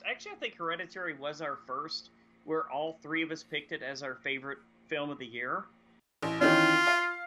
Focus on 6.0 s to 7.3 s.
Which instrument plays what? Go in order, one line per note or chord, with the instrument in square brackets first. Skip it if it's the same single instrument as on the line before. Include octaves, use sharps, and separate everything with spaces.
[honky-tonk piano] A1
[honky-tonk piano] D#3 E3 C#4 [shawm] F4
[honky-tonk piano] F5